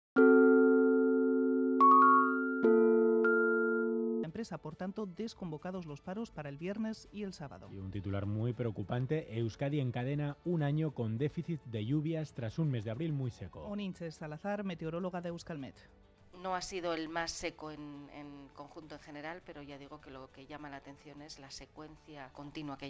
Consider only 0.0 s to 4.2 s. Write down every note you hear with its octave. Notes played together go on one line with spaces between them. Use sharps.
C4 F#4 A4 F6
C#6
D#6
F6
A#3 F4 A4
F6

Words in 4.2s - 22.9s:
empresa. Por tanto, desconvocados los paros para el viernes y el sábado. Y un titular muy preocupante, Euskadi encadena un año con déficit de lluvias tras un mes de abril muy seco. Oninche Salazar, meteoróloga de Euskalmet no ha sido el más seco en, conjunto en general, pero ya digo que lo que llama la atención es la secuencia continua que